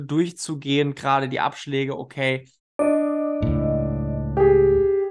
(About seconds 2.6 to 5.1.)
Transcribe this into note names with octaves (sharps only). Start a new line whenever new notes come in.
D4 D5 D#5
C#2 A2
G4 G#4